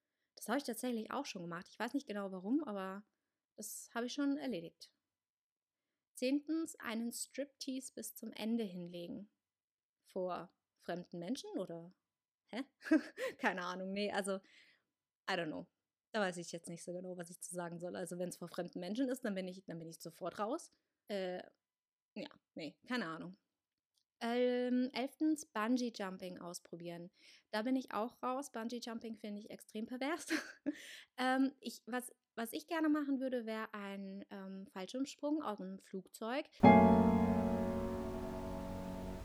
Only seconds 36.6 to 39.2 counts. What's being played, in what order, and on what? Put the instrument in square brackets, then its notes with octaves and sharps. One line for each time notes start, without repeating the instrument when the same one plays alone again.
[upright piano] F#2 A3 A#3 G#5 C7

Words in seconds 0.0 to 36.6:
Das habe ich tatsächlich auch schon gemacht. Ich weiß nicht genau warum, aber das habe ich schon erledigt. Zehntens, einen Striptease bis zum Ende hinlegen. Vor fremden Menschen oder? Hä? Keine Ahnung, nee, also, I don't know. Da weiß ich jetzt nicht so genau, was ich zu sagen soll. Also, wenn es vor fremden Menschen ist, dann bin ich, dann bin ich sofort raus. Äh, ja, nee, keine Ahnung. Ähm, elftens, Bungee Jumping ausprobieren. Da bin ich auch raus. Bungee Jumping finde ich extrem pervers. ähm, ich, was, was ich gerne machen würde, wäre ein ähm, Fallschirmsprung aus einem Flugzeug.